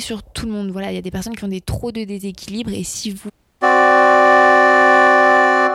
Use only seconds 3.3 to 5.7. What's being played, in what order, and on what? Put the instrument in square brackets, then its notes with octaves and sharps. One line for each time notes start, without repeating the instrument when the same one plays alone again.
[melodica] C4 F#4 D5